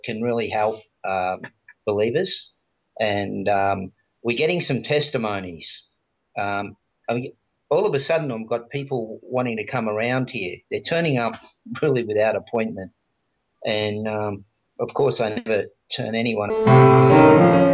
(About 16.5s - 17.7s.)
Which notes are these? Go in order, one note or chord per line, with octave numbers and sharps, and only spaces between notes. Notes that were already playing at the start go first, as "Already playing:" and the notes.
Already playing: A3
A2 C3
D#3 C#4
F3
C#4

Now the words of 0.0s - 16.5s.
can really help um, believers, and um, we're getting some testimonies. Um, I mean, all of a sudden, I've got people wanting to come around here. They're turning up really without appointment, and um, of course, I never turn anyone